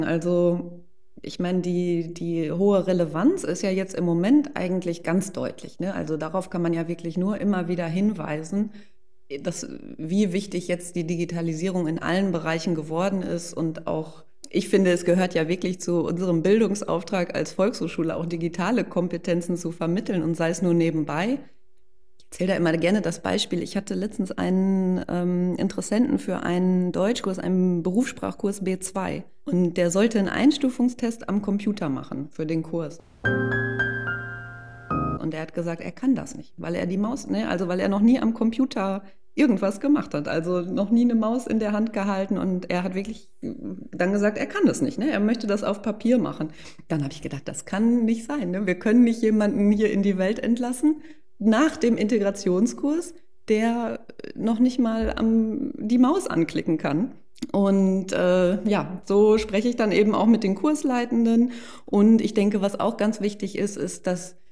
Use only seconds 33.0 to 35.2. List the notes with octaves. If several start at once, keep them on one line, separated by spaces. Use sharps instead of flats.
A#2 G3 C4 G6
G#6
G6
F6
C#2 C3 D#3 A#3 D#6